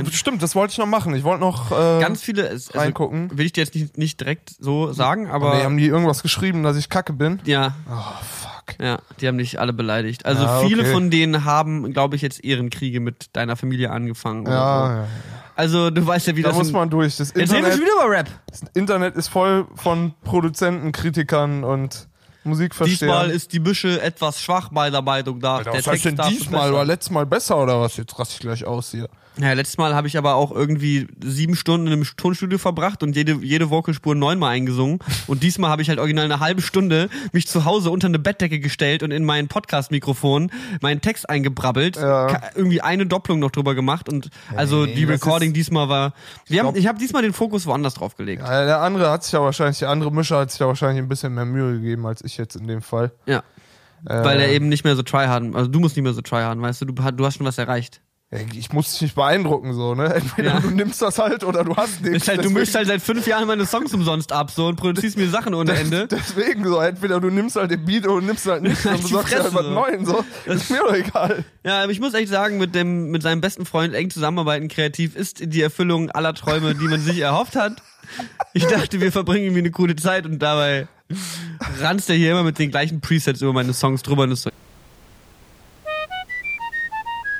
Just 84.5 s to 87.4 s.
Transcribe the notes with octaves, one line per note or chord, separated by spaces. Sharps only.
D#5
F#5
B6
D7
A#5
A#6
A5
A#5
G#6